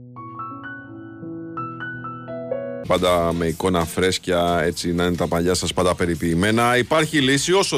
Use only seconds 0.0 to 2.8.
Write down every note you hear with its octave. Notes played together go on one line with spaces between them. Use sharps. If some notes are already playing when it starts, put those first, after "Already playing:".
Already playing: B2
A2 C#6
C#6
E6
C#4
F#6
A2
E3
B2 E6
F#6
B2
E6
B3 E5
C#5
B3